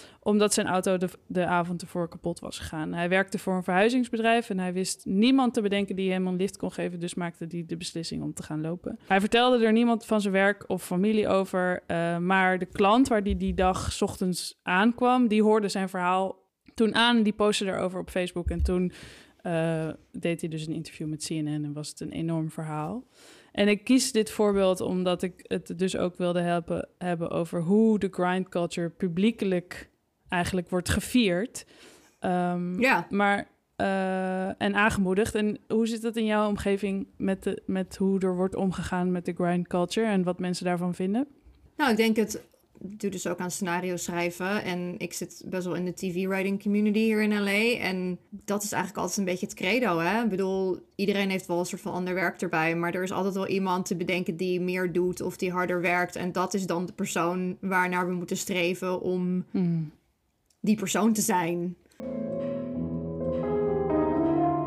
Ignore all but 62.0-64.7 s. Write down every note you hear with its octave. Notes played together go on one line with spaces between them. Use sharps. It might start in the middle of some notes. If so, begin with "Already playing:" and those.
Already playing: E2 A3 C5 C#5
B2 C#5
E2
D#2 C5
G#4
D#2 G4
D#4
D3 E4
F4